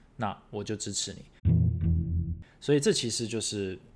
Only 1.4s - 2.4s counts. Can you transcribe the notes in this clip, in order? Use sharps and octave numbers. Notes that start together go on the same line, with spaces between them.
F2 A#2 D3 E3
F1 E2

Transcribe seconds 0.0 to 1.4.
那我就支持你。